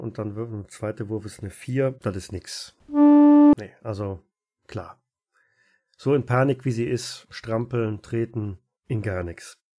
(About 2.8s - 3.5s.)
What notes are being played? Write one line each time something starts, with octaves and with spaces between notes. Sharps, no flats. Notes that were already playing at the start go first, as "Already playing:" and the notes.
D4